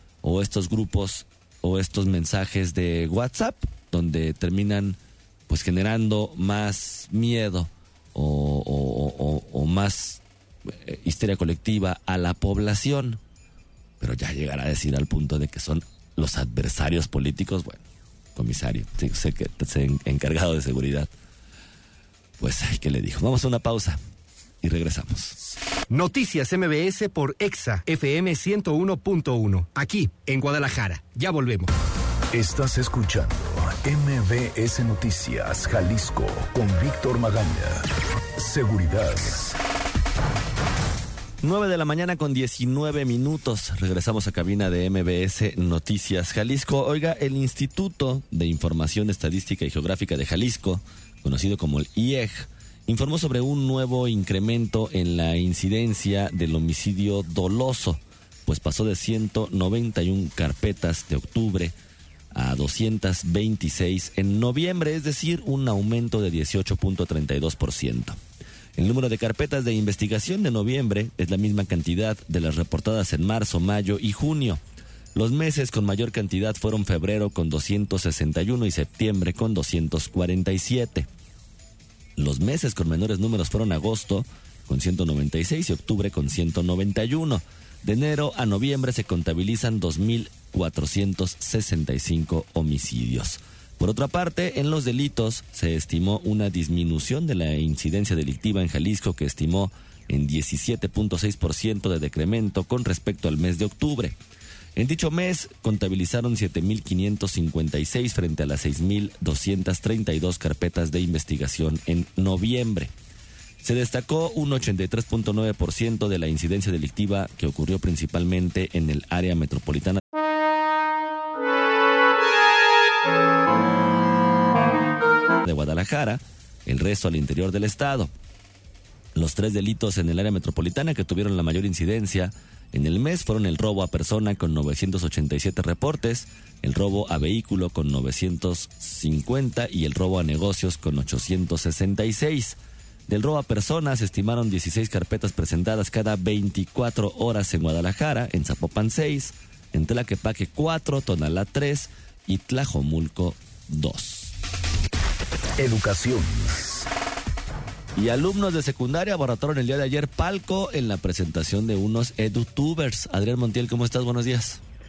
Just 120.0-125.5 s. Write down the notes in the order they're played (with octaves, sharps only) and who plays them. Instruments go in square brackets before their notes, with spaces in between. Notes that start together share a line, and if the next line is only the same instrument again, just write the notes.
[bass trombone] D#4
[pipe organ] C#4 A4 B4
G#4 A#4 G#5 A5
[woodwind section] E3 C#4 G#4 A4 C#5
G#2 F3 G#3 A#3 E4 C6
D#3 A3 A#3
D#4
A#4
F3 A3 C4 E4